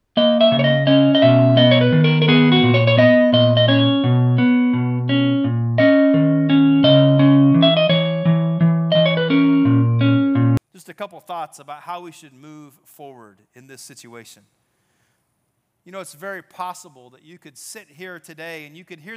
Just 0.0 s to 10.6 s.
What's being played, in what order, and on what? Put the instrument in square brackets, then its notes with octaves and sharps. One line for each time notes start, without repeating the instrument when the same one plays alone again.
[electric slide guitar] A#3 D#5
E5
C#3
C#5
D#5
C#4 D#5
D#5
B2 E5
B3 D#5
C#5
B4
D#3
A#4
A#4
B3 G#4
F#4
A#2
C#5
C#5
B3 D#5
A#2 D#5
D#5
C#4 C#5
B2
B3
B2
C#4
A#2
C#4 D#5
D#3
C#4
C#3 D#5
C#4
E3
E5
D#5
E3 C#5
E3
E3
E3 D#5
C#5
B4
C#4 A#4
A#2
C#4
A#2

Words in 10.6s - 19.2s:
just a couple thoughts about how we should move forward in this situation. You know, it's very possible that you could sit here today and you could hear